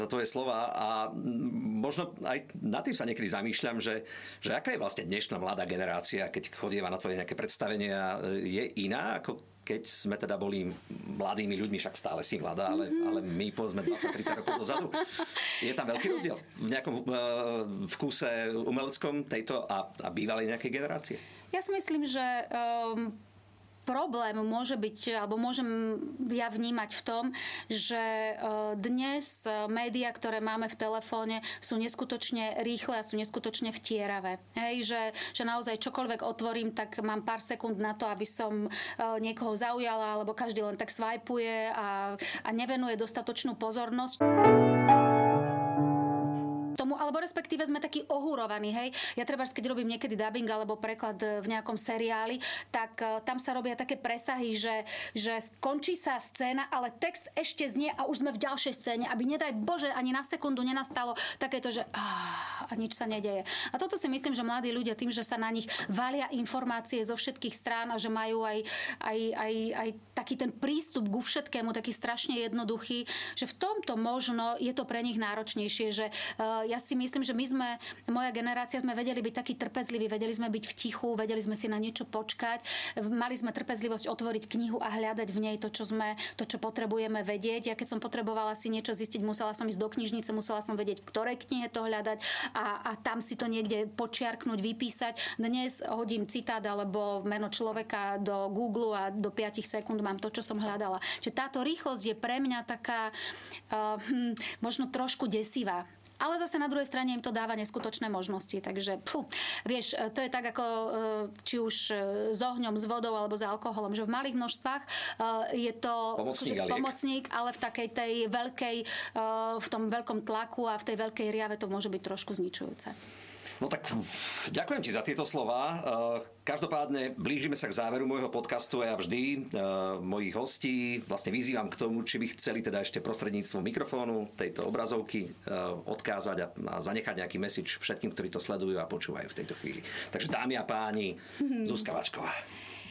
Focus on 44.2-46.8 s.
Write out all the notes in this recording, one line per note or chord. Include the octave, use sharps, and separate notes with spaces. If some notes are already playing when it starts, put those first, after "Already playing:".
Already playing: A2 D4 A4
G#4
B2 A4
D4 G#5
D3
D3
D3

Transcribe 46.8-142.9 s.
tomu, alebo respektíve sme takí ohúrovaní. Hej. Ja treba, keď robím niekedy dubbing alebo preklad v nejakom seriáli, tak e, tam sa robia také presahy, že, že skončí sa scéna, ale text ešte znie a už sme v ďalšej scéne, aby nedaj Bože ani na sekundu nenastalo takéto, že a nič sa nedeje. A toto si myslím, že mladí ľudia tým, že sa na nich valia informácie zo všetkých strán a že majú aj, aj, aj, aj taký ten prístup ku všetkému, taký strašne jednoduchý, že v tomto možno je to pre nich náročnejšie, že uh, ja si myslím, že my sme, moja generácia, sme vedeli byť takí trpezliví, vedeli sme byť v tichu, vedeli sme si na niečo počkať, mali sme trpezlivosť otvoriť knihu a hľadať v nej to, čo sme, to, čo potrebujeme vedieť. Ja keď som potrebovala si niečo zistiť, musela som ísť do knižnice, musela som vedieť, v ktorej knihe to hľadať a, a tam si to niekde počiarknúť, vypísať. Dnes hodím citát alebo meno človeka do Google a do 5 sekúnd mám to, čo som hľadala. Čiže táto rýchlosť je pre mňa taká uh, hm, možno trošku desivá ale zase na druhej strane im to dáva neskutočné možnosti. Takže, pfu, vieš, to je tak ako e, či už e, s ohňom, s vodou alebo s alkoholom, že v malých množstvách e, je to pomocník, že, pomocník ale v takej tej veľkej, v tom veľkom tlaku a v tej veľkej riave to môže byť trošku zničujúce. No tak ďakujem ti za tieto slova. Eh, každopádne blížime sa k záveru môjho podcastu a ja vždy uh, mojich hostí vlastne vyzývam k tomu, či by chceli teda ešte prostredníctvom mikrofónu tejto obrazovky uh, odkázať a, a zanechať nejaký message všetkým, ktorí to sledujú a počúvajú v tejto chvíli. Takže dámy a páni, mm-hmm. Zuzka Vačková.